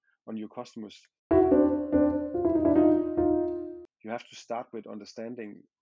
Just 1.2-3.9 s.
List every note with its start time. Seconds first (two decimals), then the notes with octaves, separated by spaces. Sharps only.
1.31 E4 F#4
1.51 C4 D4
1.92 C4 D4
2.34 F4
2.45 E4
2.55 D#4
2.65 D4 E4
2.76 D#4 F4
3.17 D#4 F4